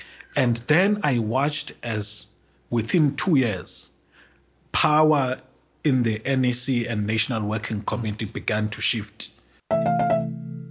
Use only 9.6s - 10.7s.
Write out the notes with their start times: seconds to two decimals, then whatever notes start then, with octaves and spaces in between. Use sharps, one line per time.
9.71 C3 E3 A3 E5
9.86 F5
9.99 C3 E3 A3 F5
10.10 E5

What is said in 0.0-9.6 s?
and then I watched as within two years, power in the NEC and National Working Committee began to shift